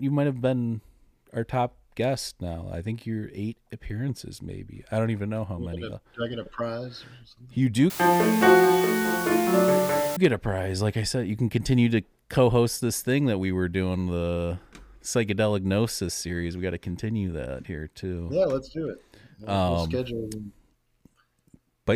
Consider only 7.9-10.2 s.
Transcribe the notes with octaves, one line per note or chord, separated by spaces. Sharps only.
F3
A3
F3 F#4
F3
A3
F3
A3 F4
F#3
D4
D3
D3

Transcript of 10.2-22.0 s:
get a prize. Like I said, you can continue to co-host this thing that we were doing the psychedelic gnosis series. We got to continue that here too. Yeah, let's do it. We'll, Um, schedule. But